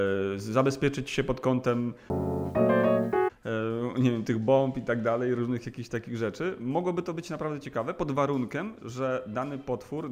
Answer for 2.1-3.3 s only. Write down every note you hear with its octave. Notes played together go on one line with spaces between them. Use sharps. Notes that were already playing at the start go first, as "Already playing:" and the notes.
Already playing: F2 C#3 F#3 A3
A#2 F#3 A3 C#5 D#5
C5 D5
C#5 D#5
F#4 G#4